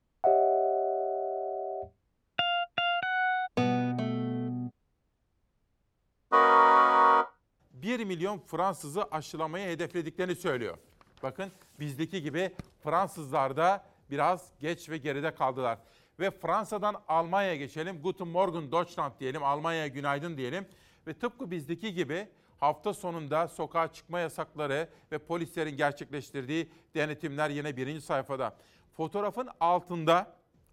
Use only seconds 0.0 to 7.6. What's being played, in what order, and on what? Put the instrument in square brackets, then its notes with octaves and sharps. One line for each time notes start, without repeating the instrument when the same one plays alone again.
[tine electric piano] G4 C#5 D#5 E5 F#5
[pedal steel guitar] F5
F5
F#5
[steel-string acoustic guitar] B2 G3 [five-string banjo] B3
[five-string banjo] A3
[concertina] A#3 C#4 F#4 A#4 B4 D#5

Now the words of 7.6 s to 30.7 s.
1 milyon Fransızı aşılamayı hedeflediklerini söylüyor. Bakın bizdeki gibi Fransızlar da biraz geç ve geride kaldılar. Ve Fransa'dan Almanya'ya geçelim. Guten Morgen Deutschland diyelim. Almanya'ya günaydın diyelim. Ve tıpkı bizdeki gibi hafta sonunda sokağa çıkma yasakları ve polislerin gerçekleştirdiği denetimler yine birinci sayfada. Fotoğrafın altında